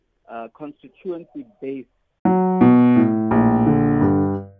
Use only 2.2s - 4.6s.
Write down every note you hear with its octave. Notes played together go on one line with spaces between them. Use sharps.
F#3
B2
A2
A#1
D3
G2